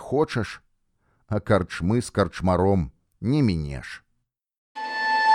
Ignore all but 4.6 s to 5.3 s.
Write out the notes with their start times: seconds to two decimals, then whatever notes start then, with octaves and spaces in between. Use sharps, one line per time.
4.82 A5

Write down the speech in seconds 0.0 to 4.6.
хочаш, а карчмы з карчмаром не мінеш.